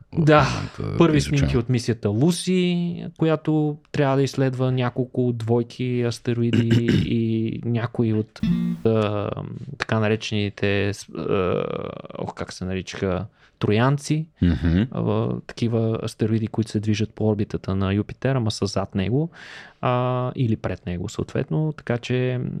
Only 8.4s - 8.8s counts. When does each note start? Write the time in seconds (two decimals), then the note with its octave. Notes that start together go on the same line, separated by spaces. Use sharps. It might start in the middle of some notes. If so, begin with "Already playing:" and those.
8.43 A3
8.47 F3
8.51 A#3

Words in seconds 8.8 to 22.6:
а, така наречените, а, ох, как се наричаха, троянци, mm-hmm. а, такива астероиди, които се движат по орбитата на Юпитер, ама са зад него а, или пред него съответно, така че